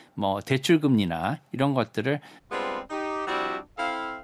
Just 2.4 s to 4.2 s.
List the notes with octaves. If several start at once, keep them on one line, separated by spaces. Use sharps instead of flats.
G3 G#3 B3 C4 D4 F4
D#4 G4
F3 G3 C4 D4 E4 F#4
C4 E4 A4 F5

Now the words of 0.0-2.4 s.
뭐 대출 금리나 이런 것들을